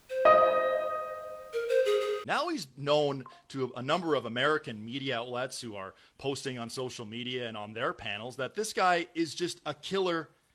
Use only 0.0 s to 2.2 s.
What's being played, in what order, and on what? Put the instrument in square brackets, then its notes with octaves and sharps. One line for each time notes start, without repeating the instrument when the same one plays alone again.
[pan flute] C5
[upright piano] D#5 D#6
[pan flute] A#4
C5
G#4
G#4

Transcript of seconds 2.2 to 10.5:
Now he's known to a number of American media outlets who are posting on social media and on their panels that this guy is just a killer